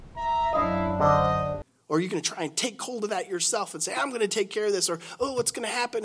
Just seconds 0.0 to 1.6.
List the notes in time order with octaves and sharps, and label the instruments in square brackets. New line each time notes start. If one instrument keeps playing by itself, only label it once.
[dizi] E5 [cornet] A#5
[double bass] F#2 D4 [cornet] E4 [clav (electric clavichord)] D#5 [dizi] F5
[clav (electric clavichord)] D3 [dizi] C5 [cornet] D#5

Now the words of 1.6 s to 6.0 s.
Or you're going to try and take hold of that yourself and say, I'm going to take care of this? Or, oh, what's going to happen?